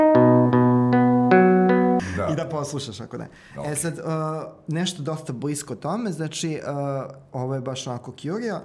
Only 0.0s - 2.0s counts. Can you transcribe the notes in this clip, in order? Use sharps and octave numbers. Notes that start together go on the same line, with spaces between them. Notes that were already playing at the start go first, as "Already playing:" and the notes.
Already playing: D#4
B2
B2
B3
F#3
B3